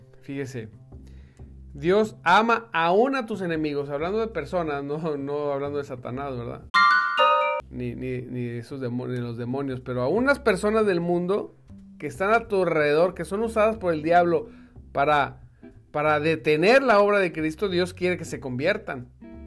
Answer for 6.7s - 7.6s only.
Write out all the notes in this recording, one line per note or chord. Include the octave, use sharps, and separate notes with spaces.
C6 D6 F6 A#6 C7
F#6
C5 D5 A#5 D#6 D#7 F7
D7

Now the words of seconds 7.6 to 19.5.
Ni, ni, ni de esos demonios, ni los demonios, pero aún las personas del mundo que están a tu alrededor, que son usadas por el diablo para, para detener la obra de Cristo, Dios quiere que se conviertan.